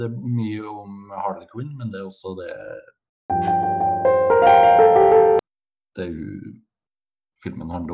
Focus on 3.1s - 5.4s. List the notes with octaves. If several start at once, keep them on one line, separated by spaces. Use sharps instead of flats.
G2 F3 G5
G5
G5
G5
C5
A#4
F5
G5
F5
A4
G4
A4